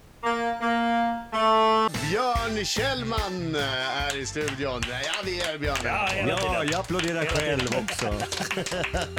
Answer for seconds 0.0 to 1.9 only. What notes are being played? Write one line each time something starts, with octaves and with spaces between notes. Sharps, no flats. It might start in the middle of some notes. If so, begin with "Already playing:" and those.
A#3
A#3
A3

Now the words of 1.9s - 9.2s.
Björn Kjellman eh, är i studion. Ja, vi är Björn. Ja, Ja, jag applåderar själv också.